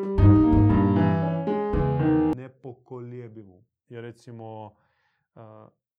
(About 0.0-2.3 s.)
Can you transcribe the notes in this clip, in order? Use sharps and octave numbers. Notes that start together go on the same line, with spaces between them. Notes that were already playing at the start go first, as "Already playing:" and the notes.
Already playing: G3
G2 D#4
G#2
A#3
G#2
G2 A#2
E3
C#4
G#3
E2 C#3
D#3